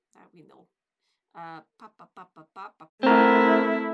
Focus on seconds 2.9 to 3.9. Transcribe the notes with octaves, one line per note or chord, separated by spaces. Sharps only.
A3 C4 E4 A#4